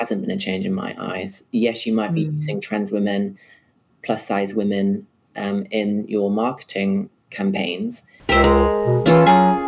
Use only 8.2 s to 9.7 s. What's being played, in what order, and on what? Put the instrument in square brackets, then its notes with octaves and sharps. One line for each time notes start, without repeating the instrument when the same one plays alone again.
[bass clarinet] C#2 [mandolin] G4 E5 [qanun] A#4 C5
[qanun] G#3 [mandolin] A#5
[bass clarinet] B2
[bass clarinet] E3 [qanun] C#4 F4 A4 [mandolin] F5
[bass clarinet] F#3 [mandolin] G#4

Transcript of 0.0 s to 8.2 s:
hasn't been a change in my eyes. Yes, you might be mm. using trans women, plus size women um, in your marketing campaigns,